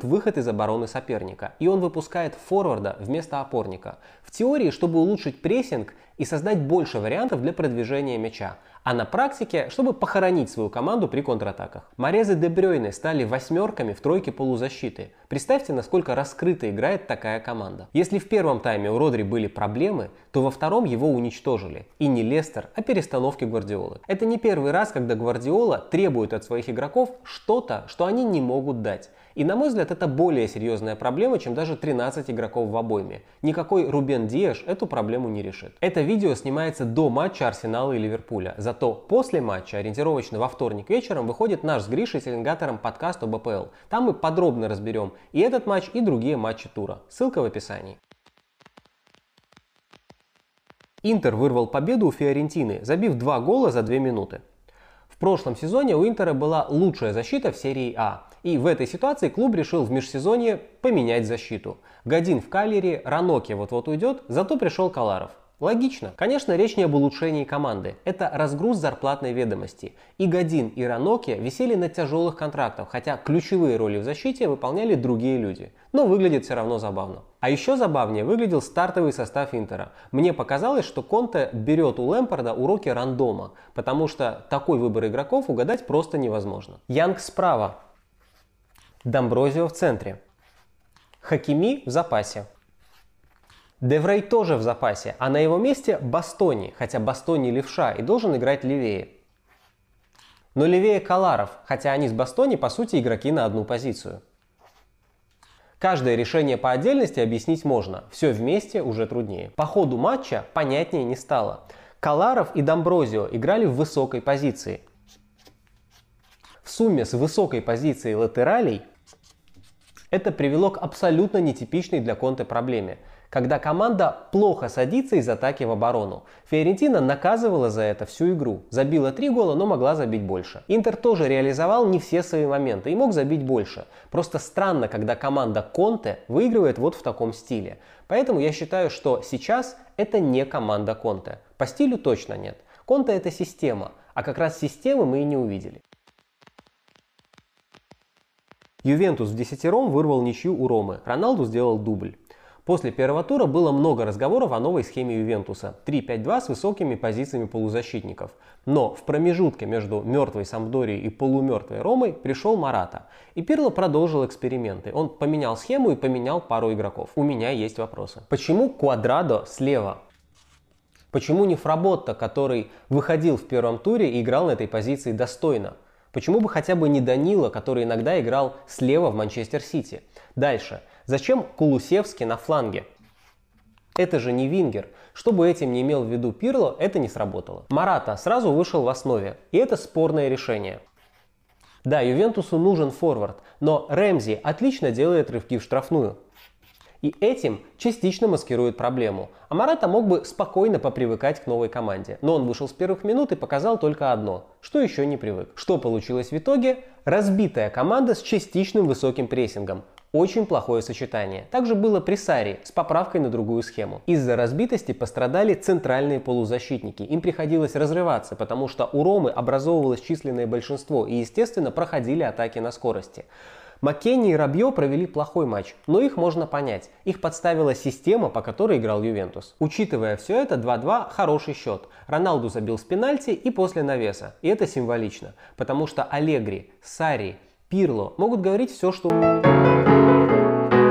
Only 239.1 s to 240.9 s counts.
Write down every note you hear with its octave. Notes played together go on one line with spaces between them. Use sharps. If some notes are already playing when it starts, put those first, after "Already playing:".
Already playing: E3 A3
E5
E2 C#3 F#3 A3 C#4 C#5
B4
F#2 C#3 F#3 A3 G#4
B4
B2 A3 C#4 G#4
B2 G#3 B3 F#4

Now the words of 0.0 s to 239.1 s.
выход из обороны соперника, и он выпускает форварда вместо опорника. В теории, чтобы улучшить прессинг и создать больше вариантов для продвижения мяча, а на практике, чтобы похоронить свою команду при контратаках. Морезы де Брёйны стали восьмерками в тройке полузащиты. Представьте, насколько раскрыто играет такая команда. Если в первом тайме у Родри были проблемы, то во втором его уничтожили. И не Лестер, а перестановки Гвардиолы. Это не первый раз, когда Гвардиола требует от своих игроков что-то, что они не могут дать. И на мой взгляд это более серьезная проблема, чем даже 13 игроков в обойме. Никакой Рубен Диэш эту проблему не решит. Это видео снимается до матча Арсенала и Ливерпуля. Зато после матча, ориентировочно во вторник вечером, выходит наш с Гришей Теленгатором подкаст об АПЛ. Там мы подробно разберем и этот матч, и другие матчи тура. Ссылка в описании. Интер вырвал победу у Фиорентины, забив два гола за две минуты. В прошлом сезоне у Интера была лучшая защита в серии А. И в этой ситуации клуб решил в межсезонье поменять защиту. Годин в Калере, Раноке вот-вот уйдет, зато пришел Каларов. Логично. Конечно, речь не об улучшении команды. Это разгруз зарплатной ведомости. И Годин, и Раноки висели на тяжелых контрактах, хотя ключевые роли в защите выполняли другие люди. Но выглядит все равно забавно. А еще забавнее выглядел стартовый состав Интера. Мне показалось, что Конте берет у Лэмпорда уроки рандома, потому что такой выбор игроков угадать просто невозможно. Янг справа. Домброзио в центре. Хакими в запасе. Деврей тоже в запасе, а на его месте Бастони, хотя Бастони левша и должен играть левее. Но левее Каларов, хотя они с Бастони по сути игроки на одну позицию. Каждое решение по отдельности объяснить можно, все вместе уже труднее. По ходу матча понятнее не стало. Каларов и Домброзио играли в высокой позиции. В сумме с высокой позицией латералей это привело к абсолютно нетипичной для Конте проблеме– когда команда плохо садится из атаки в оборону. Фиорентина наказывала за это всю игру. Забила три гола, но могла забить больше. Интер тоже реализовал не все свои моменты и мог забить больше. Просто странно, когда команда Конте выигрывает вот в таком стиле. Поэтому я считаю, что сейчас это не команда Конте. По стилю точно нет. Конте это система, а как раз системы мы и не увидели. Ювентус в десятером вырвал ничью у Ромы, Роналду сделал дубль. После первого тура было много разговоров о новой схеме Ювентуса 3-5-2 с высокими позициями полузащитников. Но в промежутке между мертвой Самдорией и полумертвой Ромой пришел Марата. И Пирло продолжил эксперименты. Он поменял схему и поменял пару игроков. У меня есть вопросы. Почему Квадрадо слева? Почему не Фработта, который выходил в первом туре и играл на этой позиции достойно? Почему бы хотя бы не Данила, который иногда играл слева в Манчестер Сити? Дальше. Зачем Кулусевский на фланге? Это же не Вингер. Что бы этим не имел в виду Пирло, это не сработало. Марата сразу вышел в основе, и это спорное решение. Да, Ювентусу нужен форвард, но Рэмзи отлично делает рывки в штрафную. И этим частично маскирует проблему. А Марата мог бы спокойно попривыкать к новой команде. Но он вышел с первых минут и показал только одно, что еще не привык. Что получилось в итоге? Разбитая команда с частичным высоким прессингом. Очень плохое сочетание. Также было при Саре с поправкой на другую схему. Из-за разбитости пострадали центральные полузащитники. Им приходилось разрываться, потому что у Ромы образовывалось численное большинство и, естественно, проходили атаки на скорости. Маккенни и Рабье провели плохой матч, но их можно понять. Их подставила система, по которой играл Ювентус. Учитывая все это, 2-2 хороший счет. Роналду забил с пенальти и после навеса. И это символично, потому что Алегри, Сари, Пирло могут говорить все, что